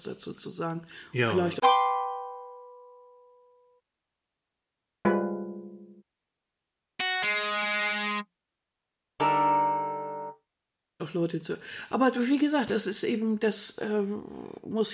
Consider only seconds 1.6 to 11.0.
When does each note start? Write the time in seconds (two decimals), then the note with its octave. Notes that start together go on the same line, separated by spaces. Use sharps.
1.62 B4 G5 C6 D6
5.05 G3 G#3 F4 B4 C5
7.01 F#4
7.23 G#3
9.20 D3 G3 D4 D#4 A4 A#4